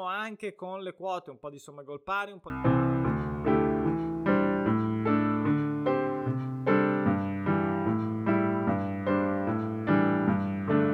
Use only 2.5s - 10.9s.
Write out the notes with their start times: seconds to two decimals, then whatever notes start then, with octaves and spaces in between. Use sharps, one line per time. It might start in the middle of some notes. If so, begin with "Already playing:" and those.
Already playing: C2
2.64 C3 E3 C4
3.04 D2
3.45 D3 A3 E4 G4
3.85 E3
4.26 G3 D4 C5
4.66 A2
5.05 A3 D4 A4
5.45 D3
5.86 C4 G4 C5
6.26 C3
6.66 G3 D4 A4 C5
7.06 G2
7.46 E3 G3
7.86 A2
8.26 G3 E4
8.67 G2
9.07 G3 D4 C5
9.47 A2
9.87 E3 G3 D4
10.27 G2
10.68 D3 A3 D4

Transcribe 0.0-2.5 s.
anche con le quote, un po' di somme gol pari, un po'